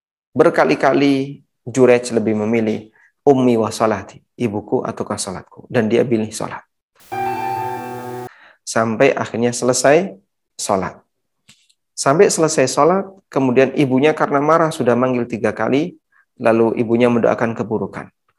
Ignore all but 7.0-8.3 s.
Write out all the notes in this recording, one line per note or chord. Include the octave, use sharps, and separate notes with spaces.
B2 G5
A5
B2 G5
A5
B2
B2
B2